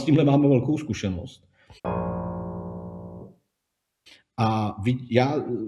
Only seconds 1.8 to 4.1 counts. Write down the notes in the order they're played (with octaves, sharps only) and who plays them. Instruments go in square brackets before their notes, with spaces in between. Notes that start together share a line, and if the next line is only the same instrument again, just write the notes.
[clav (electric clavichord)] A#1 F#2 A2 F3 G#5